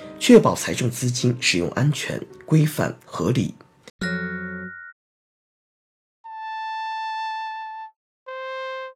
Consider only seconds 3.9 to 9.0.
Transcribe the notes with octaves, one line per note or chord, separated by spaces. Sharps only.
F2 F#3 C#5 F6 F#6 A#6
A5
C5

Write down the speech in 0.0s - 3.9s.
确保财政资金使用安全、规范、合理。